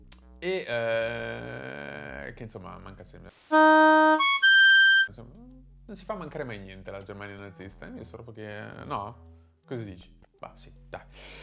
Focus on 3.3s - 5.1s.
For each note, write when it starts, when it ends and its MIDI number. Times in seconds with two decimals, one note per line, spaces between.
3.52 4.14 63
4.20 4.36 85
4.43 5.01 91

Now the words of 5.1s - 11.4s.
insomma, non si fa mancare mai niente la Germania nazista. Io so che. No? Cosa dici? Bah, sì, dai.